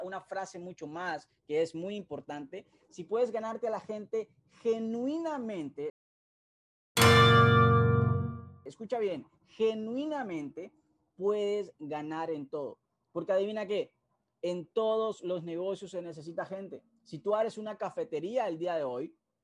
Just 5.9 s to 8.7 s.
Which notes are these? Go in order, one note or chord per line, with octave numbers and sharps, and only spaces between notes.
C#2 F#2 A#2 A#3 D5